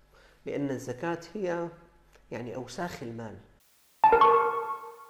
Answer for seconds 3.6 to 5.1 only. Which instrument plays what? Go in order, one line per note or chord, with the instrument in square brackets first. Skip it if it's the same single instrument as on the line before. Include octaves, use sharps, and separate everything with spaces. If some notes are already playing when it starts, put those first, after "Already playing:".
[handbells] A5
A#4
C#6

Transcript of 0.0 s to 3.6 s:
لأن الزكاة هي يعني أوساخ المال.